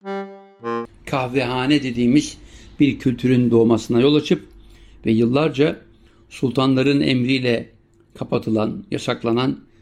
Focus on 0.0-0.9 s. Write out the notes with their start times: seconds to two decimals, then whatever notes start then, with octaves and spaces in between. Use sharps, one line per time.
0.04 G3
0.62 A#2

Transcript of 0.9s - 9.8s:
kahvehane dediğimiz bir kültürün doğmasına yol açıp ve yıllarca sultanların emriyle kapatılan, yasaklanan